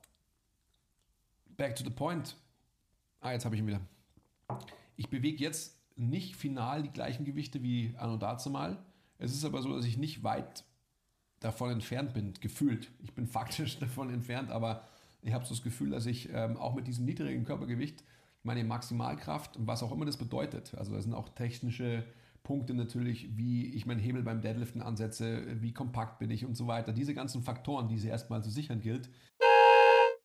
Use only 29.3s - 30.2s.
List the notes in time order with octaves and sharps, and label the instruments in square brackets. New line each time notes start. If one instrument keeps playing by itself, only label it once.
[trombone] A#4 [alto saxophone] C5 [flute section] G#5 [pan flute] A#5